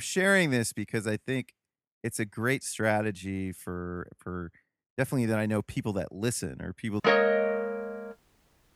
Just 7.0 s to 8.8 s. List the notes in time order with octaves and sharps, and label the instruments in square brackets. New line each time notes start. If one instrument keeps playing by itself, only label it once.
[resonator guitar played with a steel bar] G#3 A#3 A#4 C#5 D#5